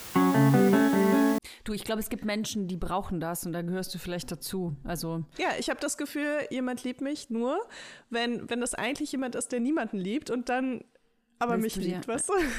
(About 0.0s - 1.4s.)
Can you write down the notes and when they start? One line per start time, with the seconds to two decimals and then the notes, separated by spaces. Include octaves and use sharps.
0.15 F#3 C#4
0.34 C#3 A3
0.54 G3 B3
0.73 A3 C#4
0.93 G3 A3
1.12 C#4